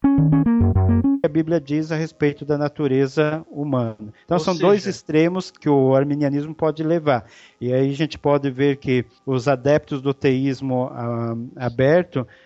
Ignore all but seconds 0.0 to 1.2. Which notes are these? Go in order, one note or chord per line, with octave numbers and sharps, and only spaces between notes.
C#4
D#3
C#4
A#3
F#2
F#2
A#3
C#4